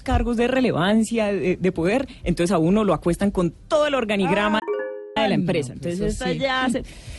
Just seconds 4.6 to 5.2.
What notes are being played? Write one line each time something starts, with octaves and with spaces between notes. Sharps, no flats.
E4
G#4
C5
D#4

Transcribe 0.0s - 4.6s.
cargos de relevancia, de, de poder, entonces a uno lo acuestan con todo el organigrama